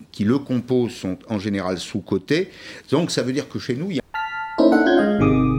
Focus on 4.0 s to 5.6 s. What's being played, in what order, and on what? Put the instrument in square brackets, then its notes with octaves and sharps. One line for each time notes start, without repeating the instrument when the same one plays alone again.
[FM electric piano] A5 F6 B6
A#3 C#4 D#4 E4 C5
D4 D#4 A4 E5 F#5
C#4 F4 G6 G#6
G#3 D#5 F5
G#1 C3 D#3 G#4 D6 D#6